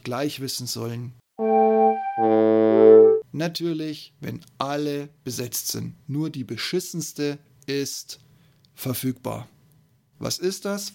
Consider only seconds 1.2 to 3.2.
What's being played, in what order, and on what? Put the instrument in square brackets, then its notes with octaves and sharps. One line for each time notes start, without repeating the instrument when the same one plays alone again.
[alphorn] A3 [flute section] G5
[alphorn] A2
[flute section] G4 A4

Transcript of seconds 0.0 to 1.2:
gleich wissen sollen.